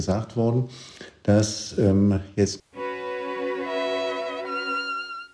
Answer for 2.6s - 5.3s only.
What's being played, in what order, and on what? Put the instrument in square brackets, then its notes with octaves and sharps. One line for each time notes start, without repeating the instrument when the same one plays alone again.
[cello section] C#4 F#4 B4
[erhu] E5
F6